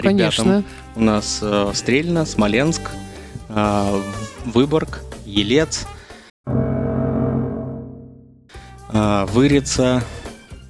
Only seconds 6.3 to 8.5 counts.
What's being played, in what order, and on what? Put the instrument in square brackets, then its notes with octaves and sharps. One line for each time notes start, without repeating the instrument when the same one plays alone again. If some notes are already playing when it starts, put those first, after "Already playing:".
[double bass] F#1 C2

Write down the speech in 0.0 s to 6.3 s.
Конечно. У нас э, Стрельна, Смоленск, э, Выборг, Елец,